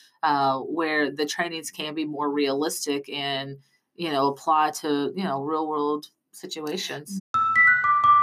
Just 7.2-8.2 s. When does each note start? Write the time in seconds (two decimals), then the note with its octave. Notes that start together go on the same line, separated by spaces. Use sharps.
7.34 E6
7.56 B6
7.67 F#6
7.84 D6
8.04 D6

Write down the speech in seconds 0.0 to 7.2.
uh, where the trainings can be more realistic and you know apply to you know real world situations?